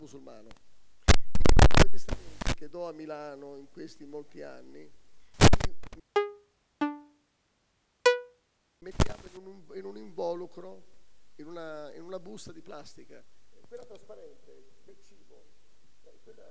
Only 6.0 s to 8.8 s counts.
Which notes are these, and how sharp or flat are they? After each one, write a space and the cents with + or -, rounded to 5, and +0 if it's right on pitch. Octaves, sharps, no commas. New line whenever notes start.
G#4 -20
D4 +0
B4 -10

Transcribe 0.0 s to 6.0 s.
musulmano. I testamenti che do a Milano in questi molti anni, li